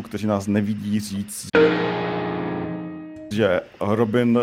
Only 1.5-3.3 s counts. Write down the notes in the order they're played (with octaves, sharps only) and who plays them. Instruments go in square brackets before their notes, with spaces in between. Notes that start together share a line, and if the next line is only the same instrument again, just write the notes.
[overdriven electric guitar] F2 G#3 [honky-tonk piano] D#4 [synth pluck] A#4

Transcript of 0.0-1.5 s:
kteří nás nevidí, říct,